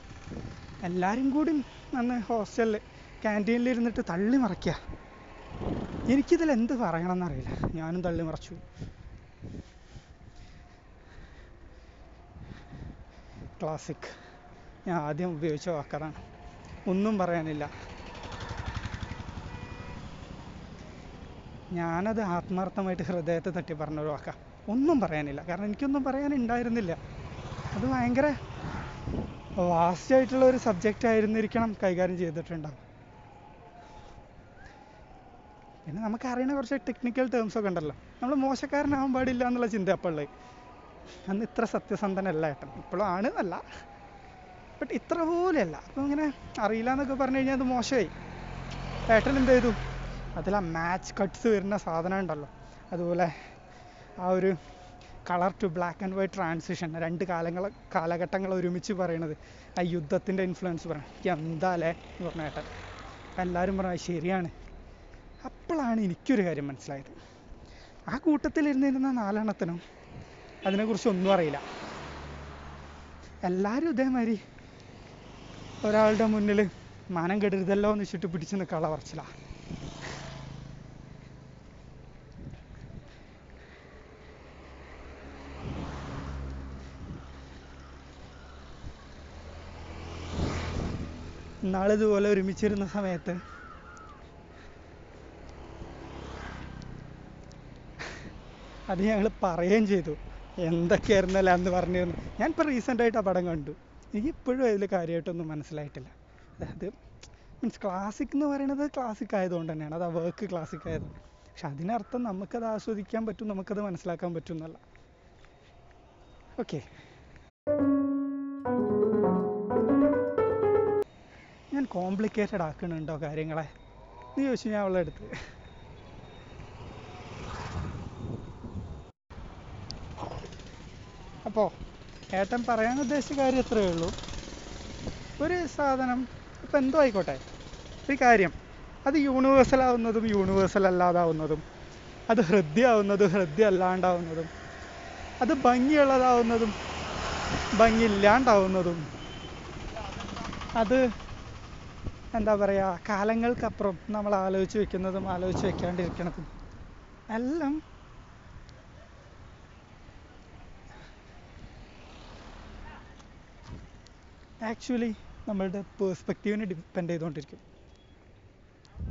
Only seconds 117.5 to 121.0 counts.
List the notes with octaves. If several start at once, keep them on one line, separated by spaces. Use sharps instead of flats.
D4
C#4
B3
G#3
G#3
A3
G#3
F#3
G#3
B3
A3
C#4
D4
B4
A4
A4
G#4
A4
G#4